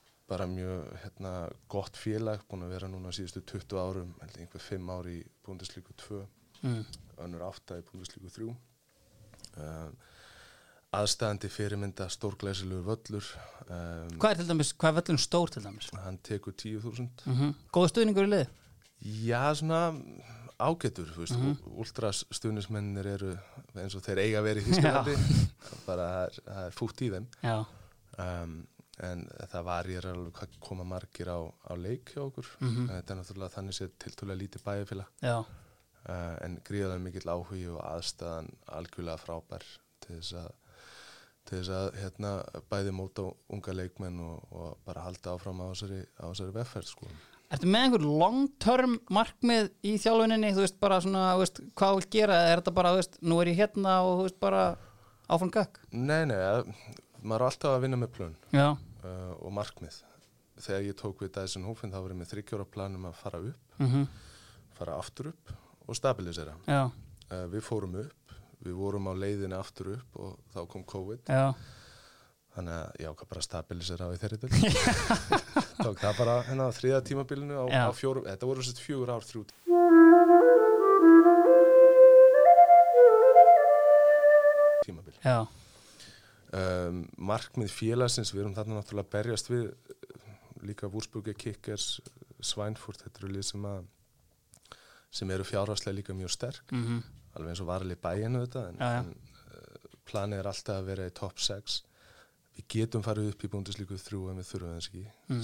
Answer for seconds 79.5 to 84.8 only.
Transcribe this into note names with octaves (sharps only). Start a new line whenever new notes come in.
F4
E4
F4
F4
B4
A4
G4
E4
F4
C5
D5
F5
F5
F5
B4
A4
C5
F5
F5
D5
D5
D5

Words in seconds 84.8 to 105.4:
tímabil. já, Um, markmið félagsins, við erum þarna náttúrulega að berjast við uh, líka Wúrsburger Kickers, Svænfurt, þetta eru lið sem að sem eru fjárhagslega líka mjög sterk. Mhm, alveg eins og varali bæinu þetta en, Já, já. en uh, planið er alltaf að vera í top 6 við getum farið upp í búndislíku þrjú en við þurfum þess ekki Mhm.